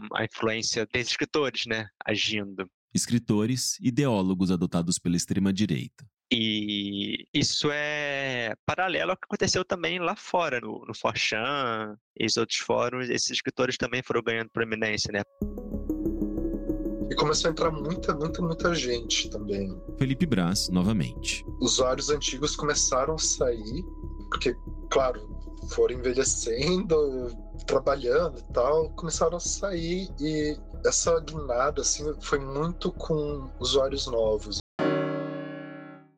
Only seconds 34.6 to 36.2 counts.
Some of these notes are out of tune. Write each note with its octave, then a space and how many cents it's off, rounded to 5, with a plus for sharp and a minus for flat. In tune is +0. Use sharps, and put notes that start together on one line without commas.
D#3 -25 F#3 +25 C#4 +10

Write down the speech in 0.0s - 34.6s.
a influência desses escritores, né, agindo. Escritores, ideólogos adotados pela extrema-direita. E isso é paralelo ao que aconteceu também lá fora, no, no Forchan, e os outros fóruns, esses escritores também foram ganhando proeminência, né? E começou a entrar muita, muita, muita gente também. Felipe Braz, novamente. Usuários antigos começaram a sair, porque, claro, foram envelhecendo, trabalhando e tal, começaram a sair e essa guinada assim foi muito com usuários novos